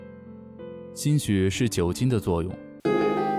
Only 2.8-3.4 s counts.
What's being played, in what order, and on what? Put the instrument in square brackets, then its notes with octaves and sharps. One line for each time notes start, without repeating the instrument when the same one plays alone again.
[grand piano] D#3 G#3 C4 F4 [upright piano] G#4
[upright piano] G#4
G4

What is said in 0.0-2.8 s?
兴许是酒精的作用，